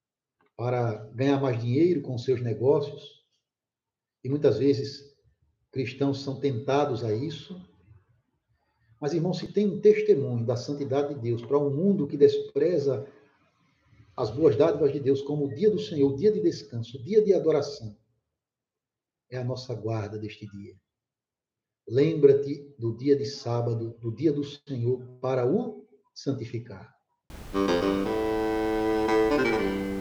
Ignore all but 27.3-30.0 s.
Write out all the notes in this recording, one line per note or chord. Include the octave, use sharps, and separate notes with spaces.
G2
F2
G2
A2
A2
D3
C3
A#2
A2
G2